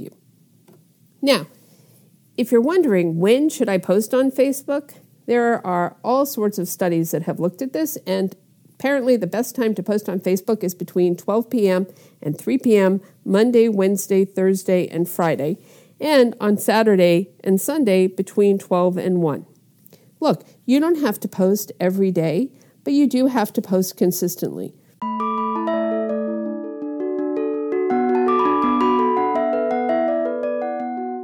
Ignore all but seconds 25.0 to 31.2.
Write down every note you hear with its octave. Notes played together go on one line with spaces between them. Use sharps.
A3 B5
A4 D6
A3 B5
E4 A5
E5
A3 D5
A4
A3 D5
E4
D4
A4
D4
F#4
D4
A4
D4
F#4
B3 F#5
F#4
A5
A4 D6
B5
D4
B3 D6
F#4 B5
A4 B5
D4 F#5
B3 E5
A4 B4
B3 F#5
E4 E5
B3 D5
A4 B4
B3 D5
E4 F#5
B3 F#5
F#4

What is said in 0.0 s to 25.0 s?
you. Now, if you're wondering when should I post on Facebook, there are all sorts of studies that have looked at this and apparently the best time to post on Facebook is between 12 p.m. and 3 p.m. Monday, Wednesday, Thursday, and Friday. and on Saturday and Sunday between 12 and 1. Look, you don't have to post every day, but you do have to post consistently.